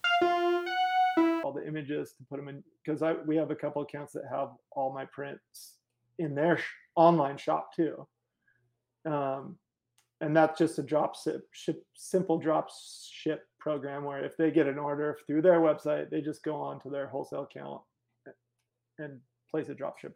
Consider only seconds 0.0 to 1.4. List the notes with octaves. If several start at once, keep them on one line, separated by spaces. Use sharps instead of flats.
F5
F4
F#5
E4